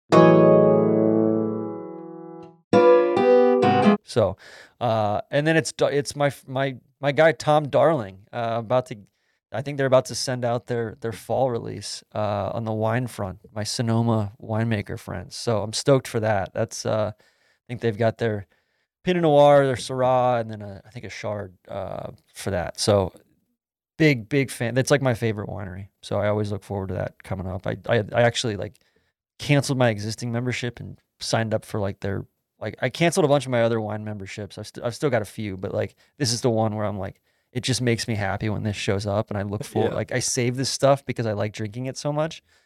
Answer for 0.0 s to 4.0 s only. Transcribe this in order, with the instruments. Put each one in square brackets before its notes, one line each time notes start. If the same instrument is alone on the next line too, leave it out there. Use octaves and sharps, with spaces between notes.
[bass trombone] A2 [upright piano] E3 F#3 [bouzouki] G#4 C#5 D#5
[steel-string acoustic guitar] D4 F4 B4 C#5 D5
B3 G4
G#2 C3 D#3 B3 F#4
F2 G#3 A3 G#4 G5